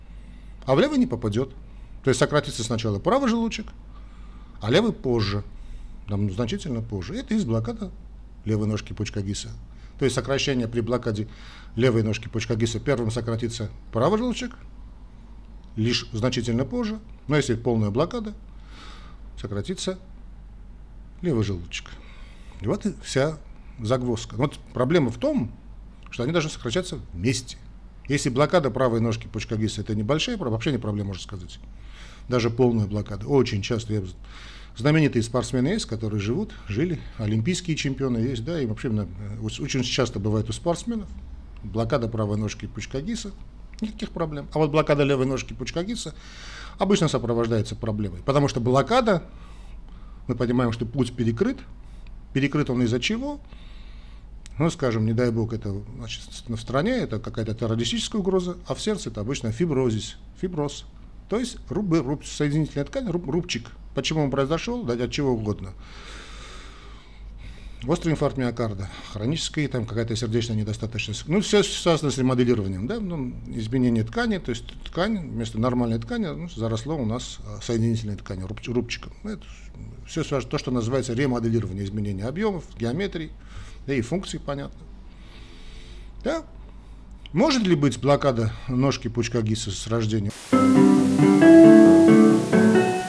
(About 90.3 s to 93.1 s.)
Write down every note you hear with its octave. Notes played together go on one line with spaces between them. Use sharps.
G2 C4
D3 G3
G2
D3 G3
F#2 E4
D3 A3
F#2
D3 A3
B1
A2 F#3 A3
B1 F#4